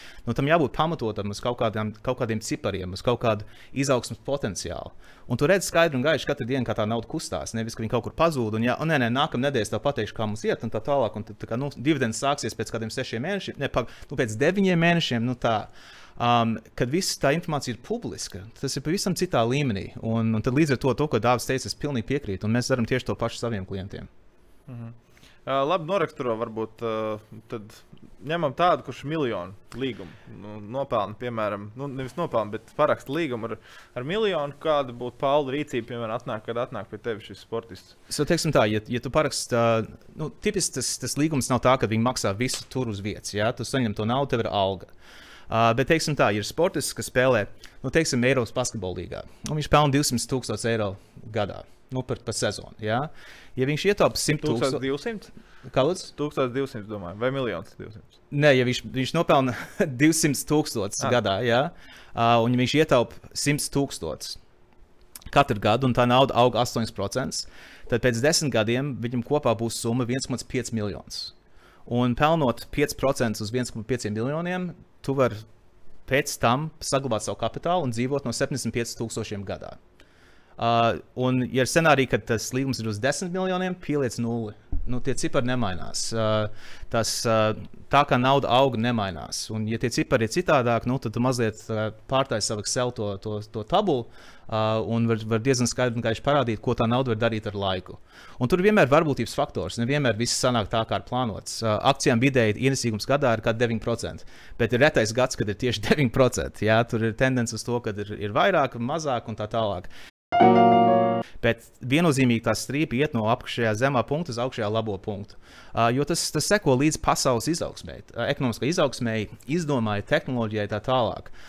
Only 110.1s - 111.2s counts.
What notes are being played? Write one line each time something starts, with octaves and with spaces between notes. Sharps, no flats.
F5
A#2 F#3 A#3 F#5
F5
F5
C#5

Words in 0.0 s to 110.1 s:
Nu, tam jābūt pamatotam uz kaut kādiem, kaut kādiem cipariem, uz kaut kādu izaugsmas potenciālu. Un tu redz skaidri un gaiši katru dienu, kā tā nauda kustās. Nevis, ka viņi kaut kur pazūd, un, ja, un nē, nē, nākamā nedēļa tev pateikšu, kā mums iet, un tā tālāk. Un tā, tā kā, nu, dividends sāksies pēc kādiem sešiem mēnešiem, ne, pag, nu, pēc deviņiem mēnešiem mēnešiem. Nu tā, um, kad viss tā informācija ir publiska, tas ir pavisam citā līmenī. Un, un līdz ar to, to ko Dārzs teica, es pilnīgi piekrītu. Un mēs darām tieši to pašu saviem klientiem. Mhm. Uh, labi, noraksturo varbūt. Uh, tad ņemam tādu, kurš ir miljonu līgumu. Nu, nopelna, piemēram, nu, nevis nopelna, bet paraksta līgumu ar, ar miljonu. Kāda būtu Paula rīcība, piemēram, atnāk, kad atnāk pie tevis šis sportists? So, teiksim tā, ja, ja tu paraksti, nu, tipiski tas, tas līgums nav tā, ka viņi maksā visu tur uz vietas. Ja? Tu saņem to naudu, tev ir alga. Uh, bet, teiksim tā, ir sportists, kas spēlē, nu, teiksim, Eiropas basketbola līgā. Viņš pelna 200 tūkstošus eiro gadā. Nu, par, sezonu. Ja, ja viņš ietaupa 100 tūkstošus, 1200? kāds? 1200, domāju, vai 1 200? Nē, ja viņš, viņš nopelna 200 tūkstošus Ah. gadā, ja, un viņš ietaupa 100 tūkstošus katru gadu, un tā nauda aug 8%, tad pēc desmit gadiem viņam kopā būs summa 1,5 miljonus. Un pelnot 5% uz 1,5 miljoniem, tu vari pēc tam saglabāt savu kapitālu un dzīvot no 75 tūkstošiem gadā. Uh, un, ja ir scenārija, ka tas līgums ir uz 10 miljoniem, pieliec nulli. Nu, tie cipari nemainās. Uh, tas, uh, tā kā nauda aug, nemainās. Un, ja tie cipari ir citādāk, nu, tad tu mazliet uh, pārtaisi savu Excel to, to, to tabulu uh, un var, var diezgan skaidri un gaiši parādīt, ko tā nauda var darīt ar laiku. Un tur vienmēr ir varbūtības faktors. Nevienmēr viss sanāk tā, kā ir plānots. Uh, akcijām vidēji ienesīgums gadā ir kaut kādi 9%, bet ir retais gads, kad ir tieši 9%. Jā, tur ir tendence uz to, ka ir, ir vairāk, mazāk un tā tālāk.